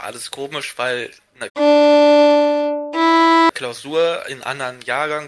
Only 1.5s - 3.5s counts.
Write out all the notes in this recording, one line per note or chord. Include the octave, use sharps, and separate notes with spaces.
D4
E4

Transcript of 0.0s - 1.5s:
alles komisch, weil eine